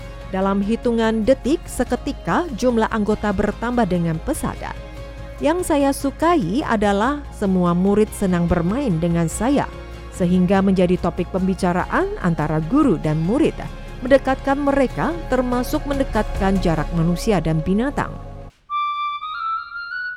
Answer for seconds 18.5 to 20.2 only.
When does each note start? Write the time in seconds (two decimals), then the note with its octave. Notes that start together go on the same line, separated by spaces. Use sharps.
18.70 D6
19.22 D#6
19.34 F6
19.40 E6
19.57 F6
19.74 F6
19.91 F#6